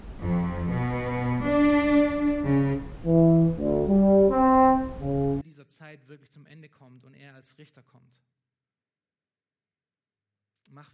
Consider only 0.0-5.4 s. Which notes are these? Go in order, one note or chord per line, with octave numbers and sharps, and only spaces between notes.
F2
B2
D4
C#3
E3
D2
G3
C4
C#3